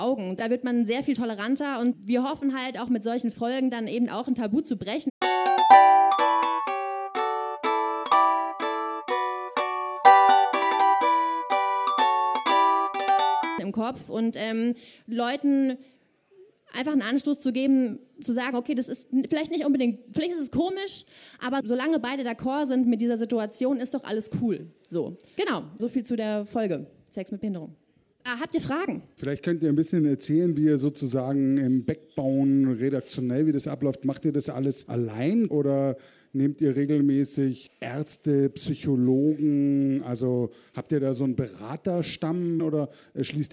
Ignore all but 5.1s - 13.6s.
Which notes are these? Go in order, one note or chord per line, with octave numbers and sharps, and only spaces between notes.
F#4 C#5 F#5 A5
G5
A5
E4 G4 D5 G5 B5
D6
E4 B4 D5 A5 C#6
A5 C#6
G4 C#5
F#4 A4 D5
E4 A4 D5
C#6
E4 G4 D5 B5 D6
E4 A4 D5
F#4 B4 D5
F#4 B4 D5 A5 C#6
G4 B4 D5 G5 B5
F#5 A5
E4 G4 D5 C#6
B5
A5
G5 B5
E4 B4 D5
G4 B4 D5
D6
F#4 A4 C#5 A5 C#6
C#6
E4 G4 D5 B5 D6
G4
D5
G5
F#5 A5
E4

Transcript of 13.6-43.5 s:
im Kopf und ähm, Leuten einfach einen Anstoß zu geben, zu sagen, okay, das ist vielleicht nicht unbedingt, vielleicht ist es komisch, aber solange beide d'accord sind mit dieser Situation, ist doch alles cool. So, genau, so viel zu der Folge Sex mit Behinderung. Ah, habt ihr Fragen? Vielleicht könnt ihr ein bisschen erzählen, wie ihr sozusagen im Backbauen redaktionell, wie das abläuft. Macht ihr das alles allein oder nehmt ihr regelmäßig Ärzte, Psychologen? Also habt ihr da so einen Beraterstamm oder schließt